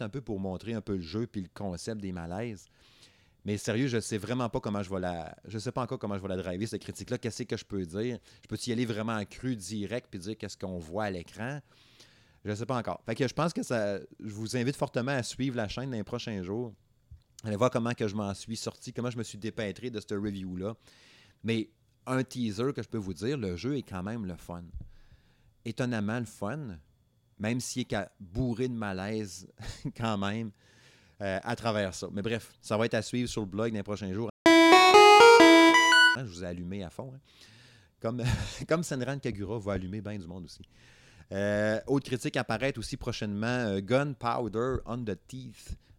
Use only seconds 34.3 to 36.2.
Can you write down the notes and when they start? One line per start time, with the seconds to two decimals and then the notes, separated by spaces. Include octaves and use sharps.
34.46 E4
34.72 F#4
34.94 G#4
35.20 A#4
35.40 E4
35.74 B5
35.92 F#6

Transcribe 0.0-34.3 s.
un peu pour montrer un peu le jeu puis le concept des malaises. Mais sérieux, je sais vraiment pas comment je vais la. Je sais pas encore comment je vais la driver, cette critique-là. Qu'est-ce que je peux dire? Je peux y aller vraiment en cru, direct, puis dire qu'est-ce qu'on voit à l'écran? Je sais pas encore. Fait que je pense que ça. Je vous invite fortement à suivre la chaîne dans les prochains jours. Allez voir comment que je m'en suis sorti, comment je me suis dépêtré de cette review-là. Mais un teaser que je peux vous dire, le jeu est quand même le fun. Étonnamment le fun, même s'il est qu'à- bourré de malaise quand même euh, à travers ça. Mais bref, ça va être à suivre sur le blog dans les prochains jours.